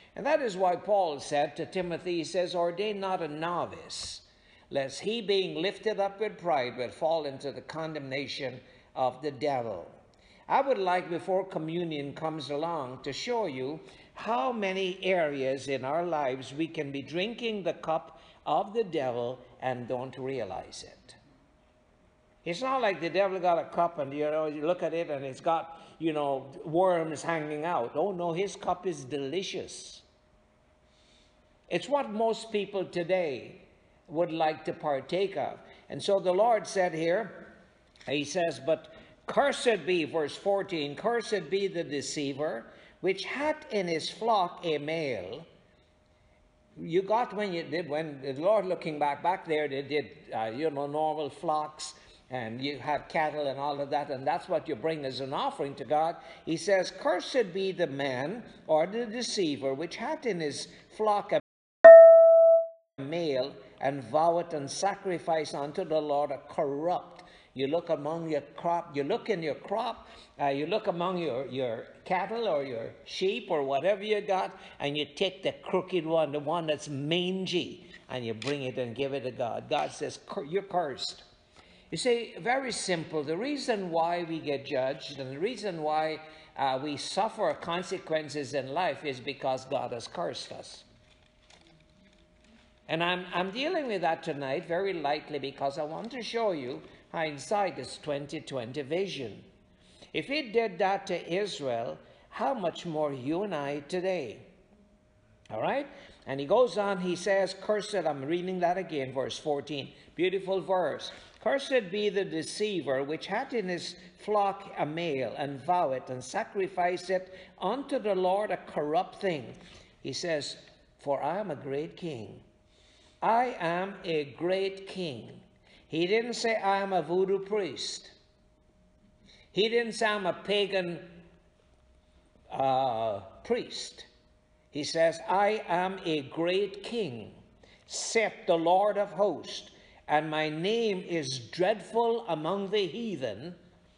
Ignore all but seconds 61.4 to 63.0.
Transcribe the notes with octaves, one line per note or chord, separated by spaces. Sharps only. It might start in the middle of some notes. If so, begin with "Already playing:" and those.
E5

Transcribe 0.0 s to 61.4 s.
And that is why Paul said to Timothy, he says, Ordain not a novice, lest he being lifted up with pride will fall into the condemnation of the devil. I would like, before communion comes along, to show you how many areas in our lives we can be drinking the cup of the devil and don't realize it. It's not like the devil got a cup and you know you look at it and it's got you know worms hanging out. Oh no, his cup is delicious. It's what most people today would like to partake of. And so the Lord said here, He says, But cursed be, verse 14, cursed be the deceiver, which hath in his flock a male, you got when you did when the Lord looking back back there they did uh, you know normal flocks and you have cattle and all of that and that's what you bring as an offering to God. He says, "Cursed be the man or the deceiver which hath in his flock a